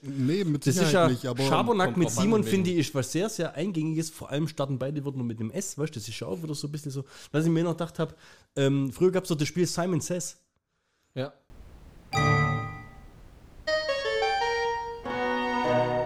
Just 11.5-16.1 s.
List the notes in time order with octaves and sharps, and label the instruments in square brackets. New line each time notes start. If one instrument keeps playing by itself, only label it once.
[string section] D#2 A2 D3 [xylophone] G5 D#6 B6
[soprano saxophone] D#5
C#5
A4
G5
A#4
[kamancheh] B3 A#5 [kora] C#4 F#4
[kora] B2 D#3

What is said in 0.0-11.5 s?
Nee, mit Das ist Sicherheit ja nicht, aber Schabernack mit Simon, finde ich, was sehr, sehr eingängiges. Vor allem starten beide Wörter nur mit dem S, weißt du? Das ist ja auch wieder so ein bisschen so, was ich mir noch gedacht habe. Ähm, früher gab es doch das Spiel Simon Says. ja.